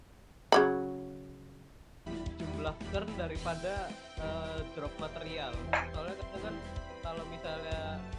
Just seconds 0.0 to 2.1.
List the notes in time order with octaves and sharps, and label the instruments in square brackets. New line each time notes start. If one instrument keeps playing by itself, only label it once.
[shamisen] C#3 F#3 B5